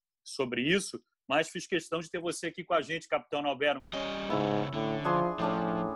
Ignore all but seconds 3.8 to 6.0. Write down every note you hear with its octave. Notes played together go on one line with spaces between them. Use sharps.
G3 C#4 D#5
G#2 C#3 B3 E4
A2 D3
F3 D4 G#4 C6
A2 F3 C#4 D4 G#5